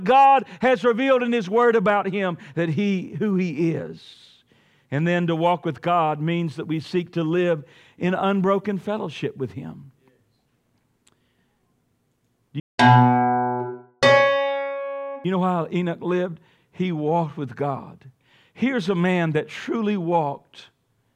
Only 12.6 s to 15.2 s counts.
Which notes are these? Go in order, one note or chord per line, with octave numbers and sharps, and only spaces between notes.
B2
C#4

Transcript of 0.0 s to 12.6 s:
God has revealed in His Word about Him, that He, who He is. And then to walk with God means that we seek to live in unbroken fellowship with Him. Do